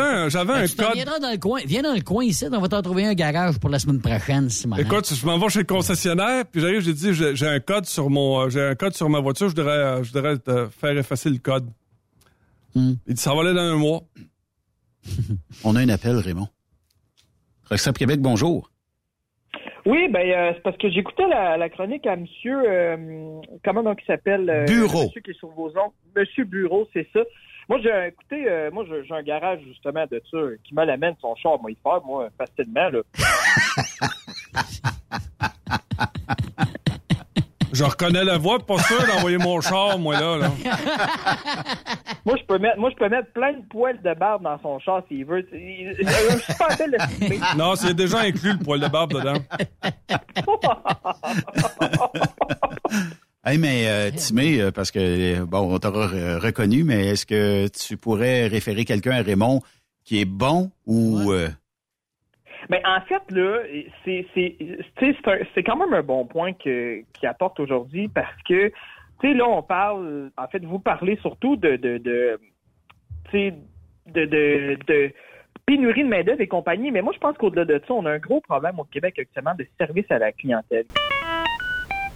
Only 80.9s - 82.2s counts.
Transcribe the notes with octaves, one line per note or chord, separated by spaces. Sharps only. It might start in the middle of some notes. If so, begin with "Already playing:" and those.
D5
C#5
E4
A#5
F#6
G5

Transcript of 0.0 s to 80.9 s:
un- j'avais un code. viendras dans le coin. Viens dans le coin ici, on va t'en trouver un garage pour la semaine prochaine, Simon. Écoute, je m'en vais chez le concessionnaire, puis j'arrive, j'ai dit, j'ai un code sur mon, euh, j'ai un code sur ma voiture, je devrais, euh, je devrais te faire effacer le code. Hmm. Il dit, ça va aller dans un mois. On a un appel, Raymond. Recep Québec, bonjour. Oui, ben euh, c'est parce que j'écoutais la, la chronique à Monsieur euh, comment donc il s'appelle euh, Bureau. Monsieur qui est sur vos ondes. Monsieur Bureau, c'est ça. Moi j'ai écoutez, euh, moi j'ai un garage justement de ça qui me l'amène son char, moi il faire moi facilement là. Je reconnais la voix, pas sûr d'envoyer mon char, moi, là, là. moi je peux mettre moi je peux mettre plein de poils de barbe dans son char s'il veut. Il-. Non, c'est déjà inclus le poil de barbe dedans. Hey, mais euh, Timé, euh, parce que, euh, bon, on t'aura reconnu, mais est-ce que tu pourrais référer quelqu'un à Raymond qui est bon ou... euh, Mais en fait, là, c'est c'est tu sais, c'est un- c'est quand même un bon point que qu'il apporte aujourd'hui parce que tu sais là on parle en fait vous parlez surtout de de, de tu sais de de, de pénurie de main-d'œuvre et compagnie. Mais moi, je pense qu'au-delà de ça, on a un gros problème au Québec actuellement de service à la clientèle.